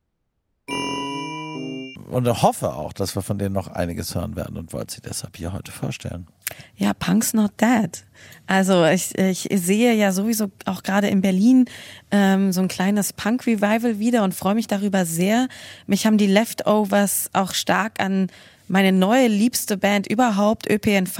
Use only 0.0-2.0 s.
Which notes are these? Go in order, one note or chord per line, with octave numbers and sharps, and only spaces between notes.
F1 C#3 B5 D7 F7
D#3
C3